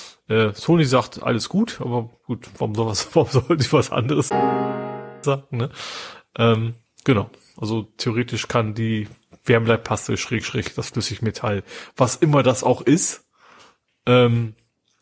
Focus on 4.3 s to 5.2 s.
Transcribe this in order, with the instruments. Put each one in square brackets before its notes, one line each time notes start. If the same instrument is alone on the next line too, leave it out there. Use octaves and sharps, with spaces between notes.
[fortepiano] C3 G#3 F#4 G#4 A#4